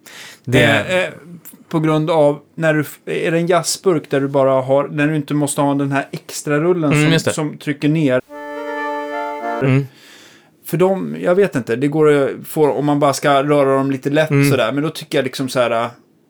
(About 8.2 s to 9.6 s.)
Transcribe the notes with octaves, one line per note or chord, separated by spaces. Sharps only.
D4 A4
A#4
A#4
D5
F5
A#3 D4 F4 A4